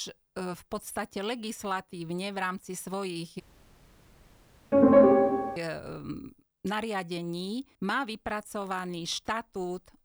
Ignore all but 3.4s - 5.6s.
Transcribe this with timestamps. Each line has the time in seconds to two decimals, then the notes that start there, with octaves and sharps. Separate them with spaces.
4.72 C#4
4.82 C4
4.93 C#5
5.03 G4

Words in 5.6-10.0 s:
e, nariadení má vypracovaný štatút